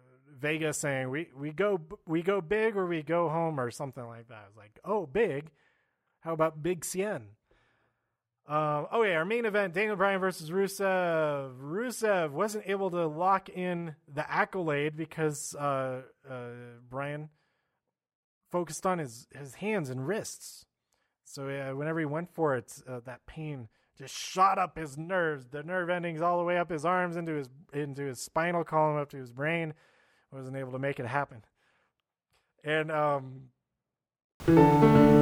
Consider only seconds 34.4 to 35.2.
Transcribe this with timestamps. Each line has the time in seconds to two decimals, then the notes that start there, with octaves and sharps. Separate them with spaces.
34.48 E3
34.57 D3 A4
34.82 A3
34.95 D3